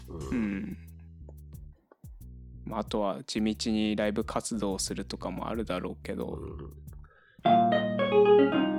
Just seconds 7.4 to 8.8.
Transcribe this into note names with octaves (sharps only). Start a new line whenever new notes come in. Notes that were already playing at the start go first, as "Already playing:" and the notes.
C2 A#2 F3 F5
D#5
C#5
G#4
G#4
C#4
C2 C3 F3 D#4